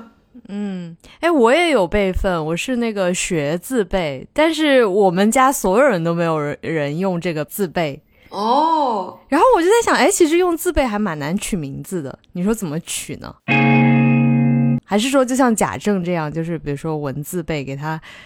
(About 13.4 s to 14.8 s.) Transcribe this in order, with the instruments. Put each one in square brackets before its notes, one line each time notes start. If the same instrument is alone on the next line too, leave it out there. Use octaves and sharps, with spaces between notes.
[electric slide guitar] C#3 A#3 C4 D#4 G#4 G#5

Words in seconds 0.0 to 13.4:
嗯，哎，我也有辈分，我是那个学字辈，但是我们家所有人都没有人人用这个字辈。哦，然后我就在想，哎，其实用字辈还蛮难取名字的，你说怎么取呢？